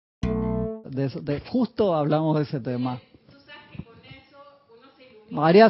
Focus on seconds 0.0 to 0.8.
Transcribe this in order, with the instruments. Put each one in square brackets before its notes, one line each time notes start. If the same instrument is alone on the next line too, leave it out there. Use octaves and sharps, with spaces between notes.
[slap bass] B1 [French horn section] A3